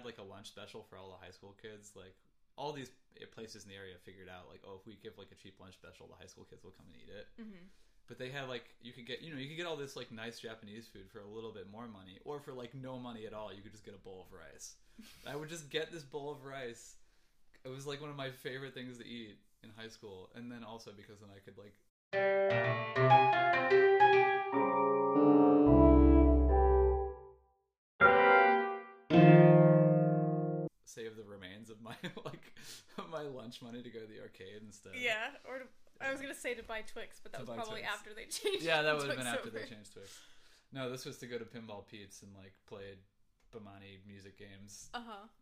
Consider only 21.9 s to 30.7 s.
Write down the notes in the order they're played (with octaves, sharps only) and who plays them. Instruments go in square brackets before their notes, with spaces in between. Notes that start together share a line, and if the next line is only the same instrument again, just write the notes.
[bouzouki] G3
A#2
A3
C3
G#5
F4
C4
G4
G#5
G4
[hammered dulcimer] C#3 G3 C5 [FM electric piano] A#5 D6
[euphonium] G#2 [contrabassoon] D3
[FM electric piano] C2 [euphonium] E4 [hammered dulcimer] B5
[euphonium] G4 [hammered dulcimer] A4 B4 G#5
[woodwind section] F#3 C4 B4 [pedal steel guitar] A#3 F5 F6 [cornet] G4
[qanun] D#3 F3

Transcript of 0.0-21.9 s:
like a lunch special for all the high school kids. Like all these places in the area figured out like oh if we give like a cheap lunch special the high school kids will come and eat it. Mm-hmm. But they had like you could get you know you could get all this like nice Japanese food for a little bit more money or for like no money at all you could just get a bowl of rice. I would just get this bowl of rice. It was like one of my favorite things to eat in high school, and then also because then I could like